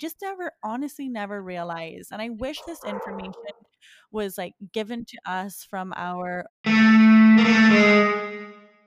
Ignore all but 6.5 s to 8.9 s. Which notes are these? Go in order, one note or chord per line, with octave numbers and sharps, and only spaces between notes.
A3
A#3
A3
G#3